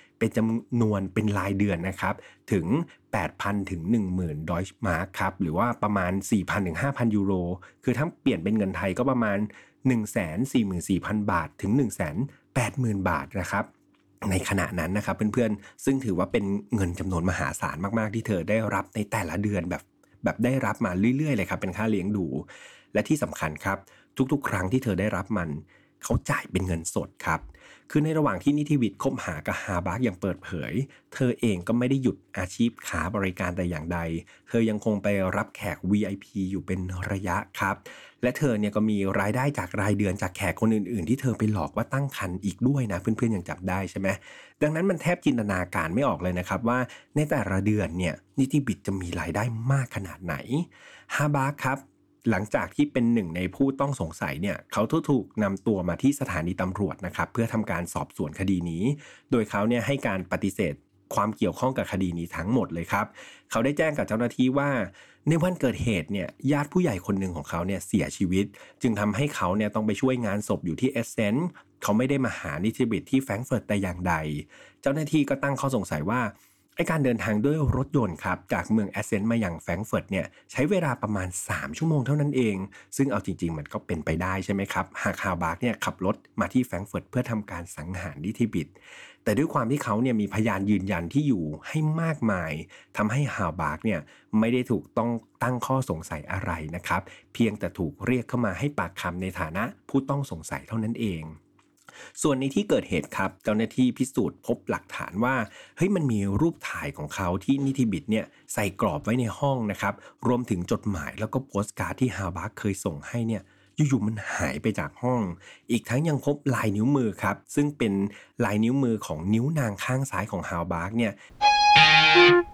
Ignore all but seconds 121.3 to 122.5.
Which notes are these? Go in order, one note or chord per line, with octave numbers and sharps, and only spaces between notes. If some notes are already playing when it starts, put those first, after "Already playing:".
G#5
D#3
F4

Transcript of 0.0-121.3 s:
เป็นจำนวนเป็นรายเดือนนะครับถึง 8,000 ถึง 10,000 ดอยมาร์คครับ หรือว่าประมาณ 4,000 ถึง 5,000 ยูโร คือถ้าเปลี่ยนเป็นเงินไทยก็ประมาณ 144,000 บาทถึง 180,000 บาทนะครับ ในขณะนั้นนะครับเพื่อนๆ ซึ่งถือว่าเป็นเงินจำนวนมหาศาลมากๆ ที่เธอได้รับในแต่ละเดือนแบบแบบได้รับมาเรื่อยๆ เลยครับ เป็นค่าเลี้ยงดูและที่สำคัญครับทุกๆ ครั้งที่เธอได้รับมันเขาจ่ายเป็นเงินสดครับคือในระหว่างที่นิติวิทย์คบหากับฮาบาร์กอย่างเปิดเผยเธอเองก็ไม่ได้หยุดอาชีพขายบริการแต่อย่างใด เธอยังคงไปรับแขก VIP อยู่เป็นระยะครับ และเธอเนี่ยก็มีรายได้จากรายเดือนจากแขกคนอื่น ๆ ที่เธอไปหลอกว่าตั้งครรภ์อีกด้วยนะเพื่อนๆยังจับได้ใช่ไหมดังนั้นมันแทบจินตนาการไม่ออกเลยนะครับว่าในแต่ละเดือนเนี่ยนิติบิตจะมีรายได้มากขนาดไหนฮาบาร์ครับหลังจากที่เป็นหนึ่งในผู้ต้องสงสัยเนี่ยเขาถูกนำตัวมาที่สถานีตำรวจนะครับเพื่อทำการสอบสวนคดีนี้โดยเขาเนี่ยให้การปฏิเสธความเกี่ยวข้องกับคดีนี้ทั้งหมดเลยครับเขาได้แจ้งกับเจ้าหน้าที่ว่าในวันเกิดเหตุเนี่ยญาติผู้ใหญ่คนหนึ่งของเขาเนี่ยเสียชีวิตจึงทำให้เขาเนี่ยต้องไปช่วยงานศพอยู่ที่เอสเซนเขาไม่ได้มาหานิติบิตที่แฟรงเฟิร์ตแต่อย่างใดเจ้าหน้าที่ก็ตั้งข้อสงสัยว่า ไอ้การเดินทางด้วยรถยนต์ครับจากเมืองแอสเซนต์มาอย่างแฟรงเฟิร์ตเนี่ยใช้เวลาประมาณ 3 ชั่วโมงเท่านั้นเอง ซึ่งเอาจริง ๆ มันก็เป็นไปได้ใช่ไหมครับ หากฮาวบาร์กเนี่ยขับรถมาที่แฟรงเฟิร์ตเพื่อทำการสังหารนิทิบิดแต่ด้วยความที่เขาเนี่ยมีพยานยืนยันที่อยู่ให้มากมายทำให้ฮาวบาร์กเนี่ยไม่ได้ถูกต้องตั้งข้อสงสัยอะไรนะครับเพียงแต่ถูกเรียกเข้ามาให้ปากคำในฐานะผู้ต้องสงสัยเท่านั้นเองส่วนในที่เกิดเหตุครับ เจ้าหน้าที่พิสูจน์พบหลักฐานว่าเฮ้ยมันมีรูปถ่ายของเขาที่นิติบิตเนี่ยใส่กรอบไว้ในห้องนะครับรวมถึงจดหมายแล้วก็โปสการ์ดที่ฮาบาร์เคยส่งให้เนี่ยอยู่ๆมันหายไปจากห้องอีกทั้งยังพบลายนิ้วมือครับ ซึ่งเป็นลายนิ้วมือของนิ้วนางข้างซ้ายของฮาวบาร์กเนี่ย